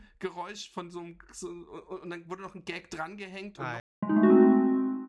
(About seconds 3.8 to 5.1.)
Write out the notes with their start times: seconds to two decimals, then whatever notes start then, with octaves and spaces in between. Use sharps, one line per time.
4.02 G#3
4.09 D#4
4.16 A3
4.23 F#4
4.30 C4